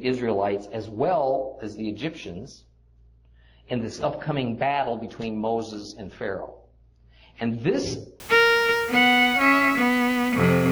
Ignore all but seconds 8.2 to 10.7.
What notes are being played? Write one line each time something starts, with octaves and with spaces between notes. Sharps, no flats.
A#4
B3 F#5
C#4 E5
B3
F2 C3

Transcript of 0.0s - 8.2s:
Israelites as well as the Egyptians in this upcoming battle between Moses and Pharaoh. And this